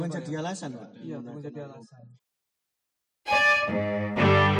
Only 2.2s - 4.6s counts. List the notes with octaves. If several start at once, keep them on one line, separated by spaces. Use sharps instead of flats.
D5 G#5
G#2
G2 D3 G3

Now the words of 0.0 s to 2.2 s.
Bukan jadi ya. alasan Pak. Iya, bukan jadi alasan.